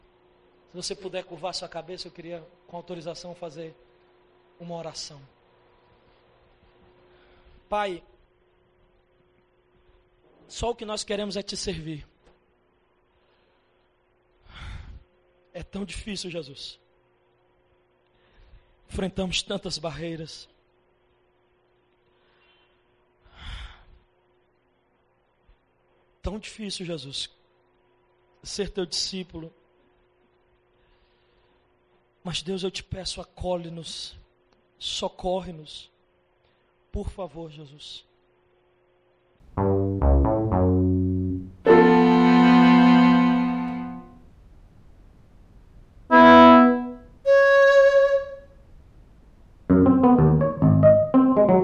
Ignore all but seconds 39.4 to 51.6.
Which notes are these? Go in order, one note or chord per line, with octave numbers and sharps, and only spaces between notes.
G2
C#2
A2
F#2
F3 B3 F4 A4
B3 E4
C#5
F#2
C4
B3
D#2
C#5
G#1
D#5
C4
G#3
F#3